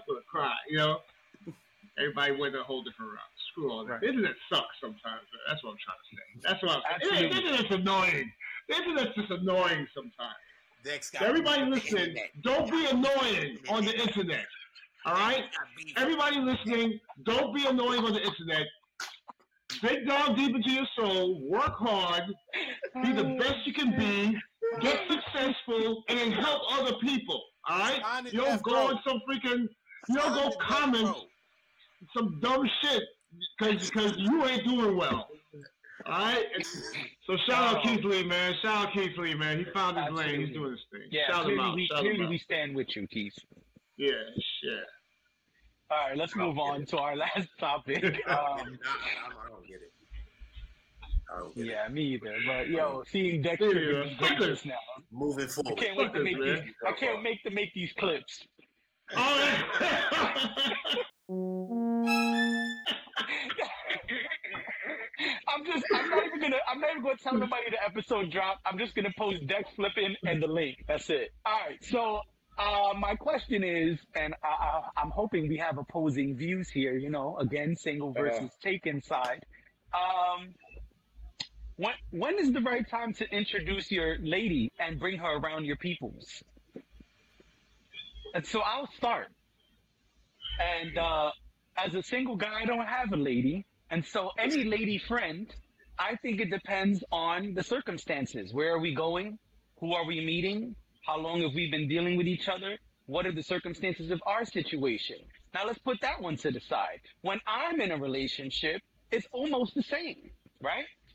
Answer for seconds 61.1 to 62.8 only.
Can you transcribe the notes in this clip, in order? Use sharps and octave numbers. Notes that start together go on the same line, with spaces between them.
F#3
A#3
G#5 E6
A6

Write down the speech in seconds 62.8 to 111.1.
I'm just. I'm not even gonna. I'm not even gonna tell nobody the episode dropped. I'm just gonna post Dex flipping and the link. That's it. All right. So, uh, my question is, and I, I, I'm hoping we have opposing views here. You know, again, single versus taken side. Um, when when is the right time to introduce your lady and bring her around your peoples? And so I'll start. And uh, as a single guy, I don't have a lady. And so any lady friend, I think it depends on the circumstances. Where are we going? Who are we meeting? How long have we been dealing with each other? What are the circumstances of our situation? Now let's put that one to the side. When I'm in a relationship, it's almost the same, right?